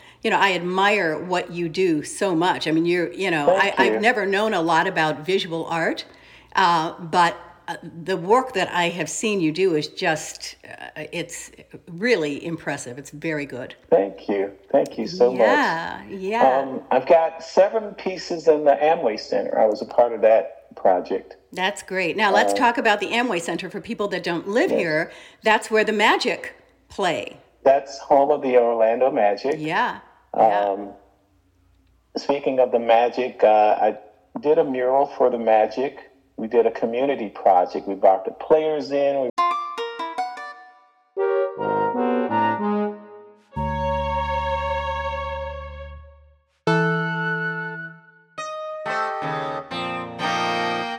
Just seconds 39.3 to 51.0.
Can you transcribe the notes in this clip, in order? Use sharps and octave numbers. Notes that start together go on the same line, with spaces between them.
F4
D6
A#4
E4
F#5
D5
G4 A#4 C#5
G#1 B2 A#4 C5 A#5
B3 C4 F#4 G4 A4 C#5
A2 C4 D4 G#5 A#5
G#3
D2 C#5 A#5
E3 A4 F#6
D#5
A3 G4 A4 C5 D#5
D#2 C#3
F2 A#2 F3 C4
F3 A3 A#3 D#4 G5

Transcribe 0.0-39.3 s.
you know, I admire what you do so much. I mean, you're, you know, I, you. I've never known a lot about visual art, uh, but the work that I have seen you do is just, uh, it's really impressive. It's very good. Thank you. Thank you so much. yeah, yeah. Um, I've got seven pieces in the Amway Center. I was a part of that project. That's great. Now let's talk about the Amway Center for people that don't live here. That's where the Magic play. That's home of the Orlando Magic. Yeah. Yeah. Um, speaking of the Magic, uh, I did a mural for the Magic. We did a community project. We brought the players in, we